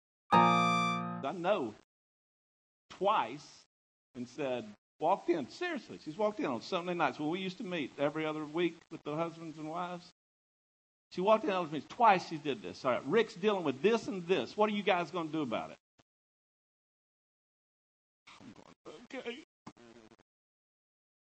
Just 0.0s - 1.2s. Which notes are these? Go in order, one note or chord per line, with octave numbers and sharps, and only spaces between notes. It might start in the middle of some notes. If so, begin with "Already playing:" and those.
A#2 F3 G#5 A#5 D6 D#6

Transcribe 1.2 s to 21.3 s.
I know twice and said, walked in. Seriously, she's walked in on Sunday nights when we used to meet every other week with the husbands and wives. She walked in elders meetings twice. She did this. All right, Rick's dealing with this and this. What are you guys going to do about it? Going, okay.